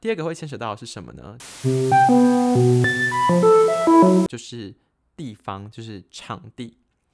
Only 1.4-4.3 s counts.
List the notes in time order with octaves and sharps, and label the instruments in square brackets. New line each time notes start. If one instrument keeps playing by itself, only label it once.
[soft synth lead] C3
G5
B3
B2
A6
B5
F3
A4
E5
E4
F#3